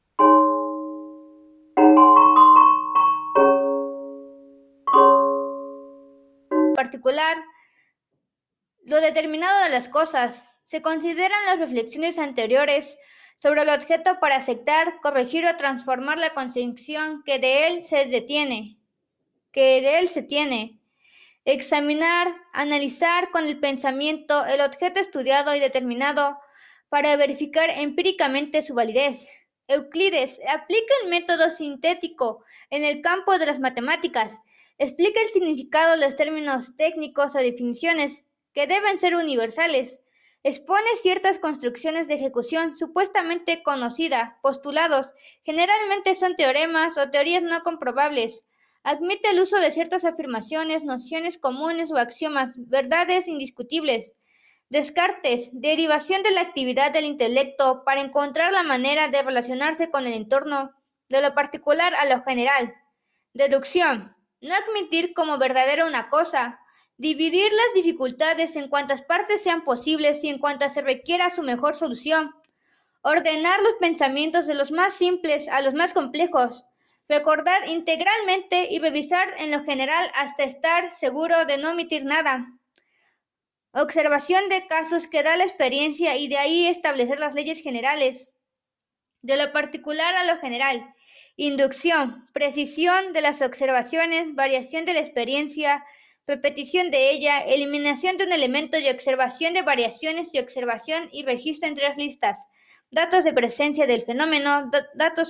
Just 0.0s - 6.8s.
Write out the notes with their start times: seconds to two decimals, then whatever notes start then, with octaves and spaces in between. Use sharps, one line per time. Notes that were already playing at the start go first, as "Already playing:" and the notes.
0.19 D#4 G#4 C#5 G#5 C6
1.77 D#4 G#4 C#5 F#5 A#5
1.97 G#5 C6
2.16 A#5 C#6
2.36 C6 D#6
2.56 A#5 C#6
2.95 A#5 C#6
3.35 C#4 G#4 C#5 A#5 C#6
4.87 C#6
4.93 C#4 G#4 C#5 C6 D#6
6.51 D#4 F#4 C#5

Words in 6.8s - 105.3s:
particular, lo determinado de las cosas. Se consideran las reflexiones anteriores sobre el objeto para aceptar, corregir o transformar la concepción que de él se detiene, que de él se tiene. Examinar, analizar con el pensamiento el objeto estudiado y determinado para verificar empíricamente su validez. Euclides aplica el método sintético en el campo de las matemáticas, explica el significado de los términos técnicos o definiciones que deben ser universales, expone ciertas construcciones de ejecución supuestamente conocidas, postulados, generalmente son teoremas o teorías no comprobables, admite el uso de ciertas afirmaciones, nociones comunes o axiomas, verdades indiscutibles, Descartes, derivación de la actividad del intelecto para encontrar la manera de relacionarse con el entorno, de lo particular a lo general. Deducción, no admitir como verdadera una cosa, dividir las dificultades en cuantas partes sean posibles y en cuantas se requiera su mejor solución. Ordenar los pensamientos de los más simples a los más complejos. Recordar integralmente y revisar en lo general hasta estar seguro de no omitir nada. Observación de casos que da la experiencia y de ahí establecer las leyes generales. De lo particular a lo general. Inducción, precisión de las observaciones, variación de la experiencia, repetición de ella, eliminación de un elemento y observación de variaciones y observación y registro en tres listas. Datos de presencia del fenómeno, datos